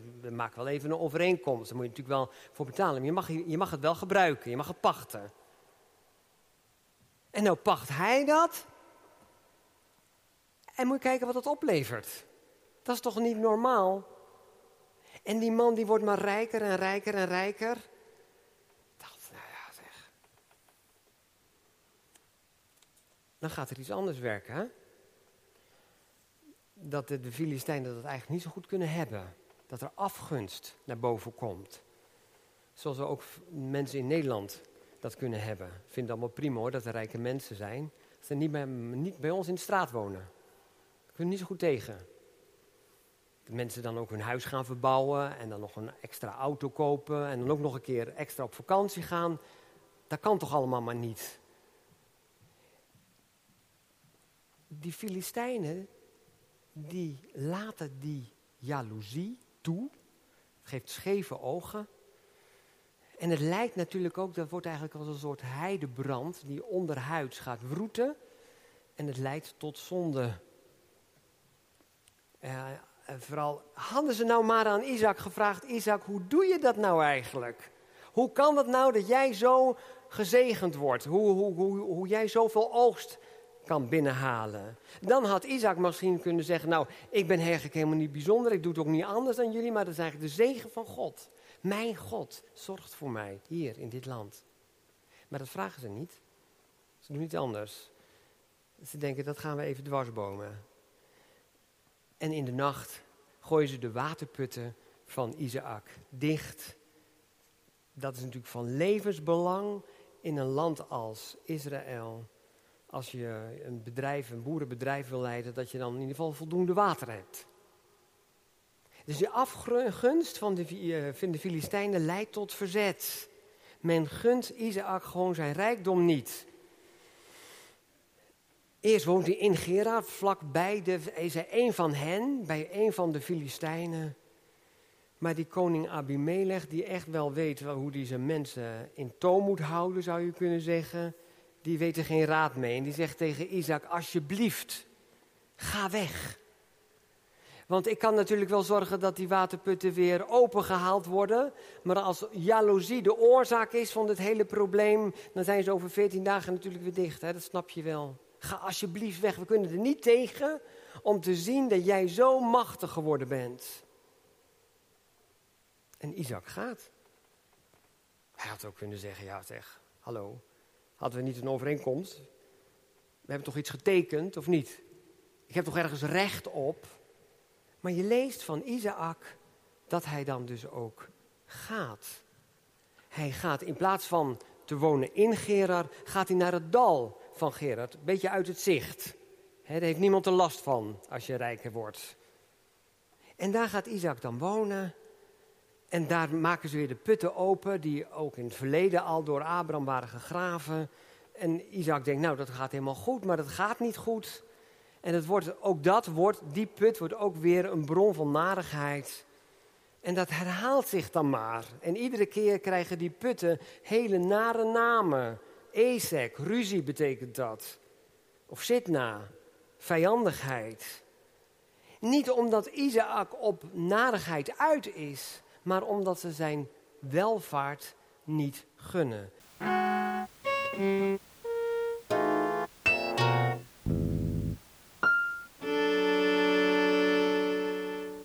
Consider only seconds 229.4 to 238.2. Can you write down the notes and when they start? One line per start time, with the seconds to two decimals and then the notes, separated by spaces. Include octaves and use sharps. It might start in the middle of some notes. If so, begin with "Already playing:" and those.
229.60 G#3 F#4
230.45 C#5
230.77 G3
231.45 A#4
232.11 E3 A3 D#4 F4 F#4 G#4
232.86 F2 A#2 E5 E7
233.18 B2 F#4 A#4
233.86 G#1 E2
235.03 F6
235.63 F#3 D4 A4